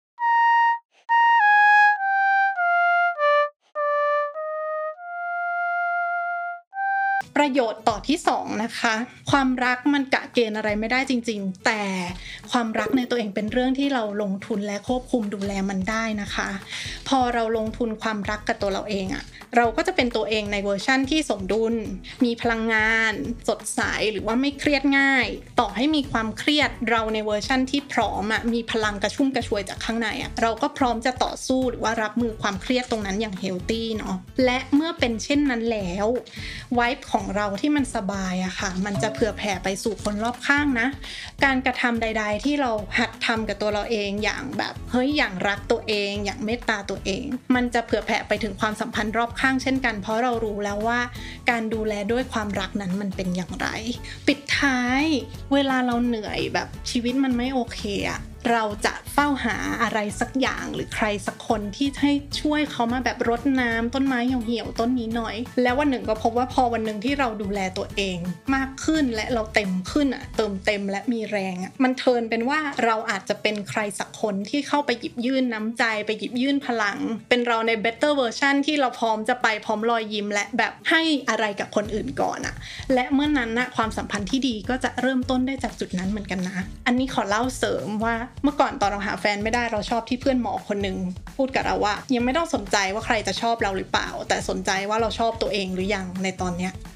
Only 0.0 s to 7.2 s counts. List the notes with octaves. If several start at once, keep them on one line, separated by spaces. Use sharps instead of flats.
A#5
A#5
G#5
G5
F5
D5
D5
D#5
F5
G5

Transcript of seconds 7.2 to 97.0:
ประโยชน์ต่อที่2นะคะ ความรักมันกะเกณฑ์อะไรไม่ได้จริง ๆ แต่ความรักในตัวเองเป็นเรื่องที่เราลงทุนและควบคุมดูแลมันได้นะคะพอเราลงทุนความรักกับตัวเราเองอะเราก็จะเป็นตัวเองในเวอร์ชั่นที่สมดุลมีพลังงานสดใสหรือว่าไม่เครียดง่าย ต่อให้มีความเครียดเราในเวอร์ชั่นที่พร้อมอะมีพลังกระชุ่มกระชวยจากข้างในอะเราก็พร้อมจะต่อสู้หรือว่ารับมือความเครียดตรงนั้นอย่าง healthy เนาะและเมื่อเป็นเช่นนั้นแล้ว ไวท์ของของเราที่มันสบายอะค่ะ มันจะเผื่อแผ่ไปสู่คนรอบข้างนะการกระทำใด ๆ ที่เราหัดทำกับตัวเราเองอย่างแบบเฮ้ยอย่างรักตัวเอง อย่างเมตตาตัวเองมันจะเผื่อแผ่ไปถึงความสัมพันธ์รอบข้างเช่นกัน เพราะเรารู้แล้วว่าการดูแลด้วยความรักนั้นมันเป็นอย่างไรปิดท้ายเวลาเราเหนื่อยแบบชีวิตมันไม่โอเคอะเราจะเฝ้าหาอะไรสักอย่างหรือใครสักคนที่ให้ช่วยเขามาแบบรดน้ำต้นไม้เหี่ยวๆต้นนี้หน่อย แล้ววันหนึ่งก็พบว่าพอวันหนึ่งที่เราดูแลตัวเองมากขึ้นและเราเต็มขึ้นอะเติมเต็มและมีแรงอะมันเทินเป็นว่าเราอาจจะเป็นใครสักคนที่เข้าไปหยิบยื่นน้ำใจไปหยิบยื่นพลัง เป็นเราใน better version ที่เราพร้อมจะไปพร้อมรอยยิ้มและแบบให้อะไรกับคนอื่นก่อนอะ และเมื่อนั้นนะความสัมพันธ์ที่ดีก็จะเริ่มต้นได้จากจุดนั้นเหมือนกันนะอันนี้ขอเล่าเสริมว่าเมื่อก่อนตอนเราหาแฟนไม่ได้เราชอบที่เพื่อนหมอคนหนึ่งพูดกับเราว่า ยังไม่ต้องสนใจว่าใครจะชอบเราหรือเปล่า แต่สนใจว่าเราชอบตัวเองหรือยังในตอนเนี้ย